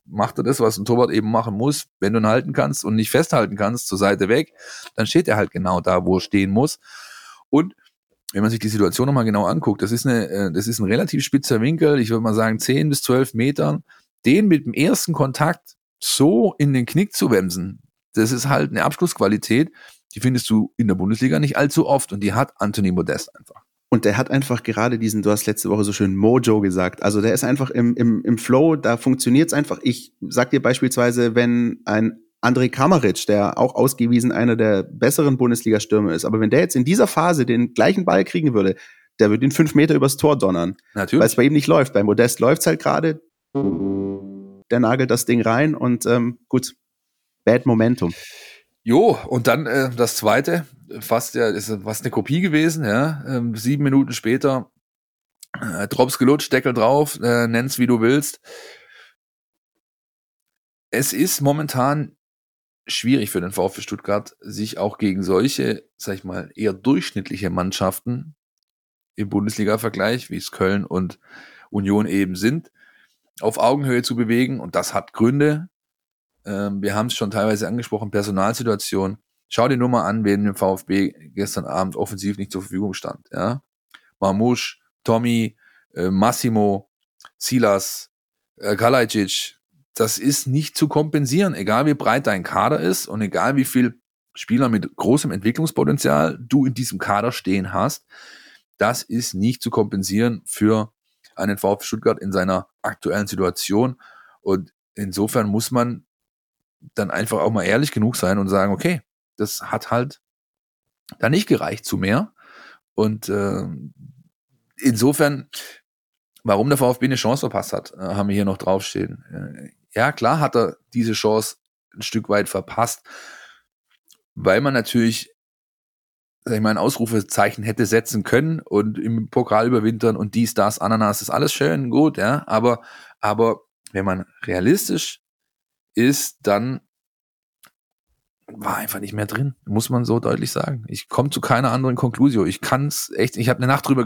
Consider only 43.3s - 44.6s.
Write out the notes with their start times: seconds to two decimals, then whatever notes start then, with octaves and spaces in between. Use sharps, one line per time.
43.55 C#3
43.63 G2
43.71 E2
43.79 G2